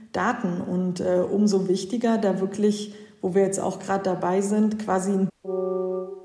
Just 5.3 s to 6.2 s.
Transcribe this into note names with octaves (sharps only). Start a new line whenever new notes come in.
F#3 G4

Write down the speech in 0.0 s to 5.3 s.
Daten? Und äh, umso wichtiger, da wirklich, wo wir jetzt auch gerade dabei sind, quasi ein